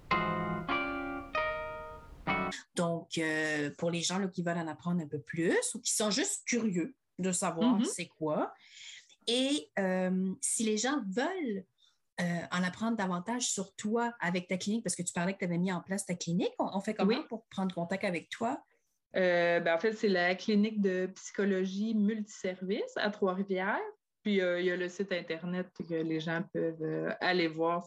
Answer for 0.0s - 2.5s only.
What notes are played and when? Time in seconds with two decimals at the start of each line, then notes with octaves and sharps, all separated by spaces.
0.11 G#2 E3 F3 F#4 G#4 C5
0.69 C#4 F4 G4 B4 D5
1.35 A#4 D#5
2.27 F#2 D#3 G3 A3 F#4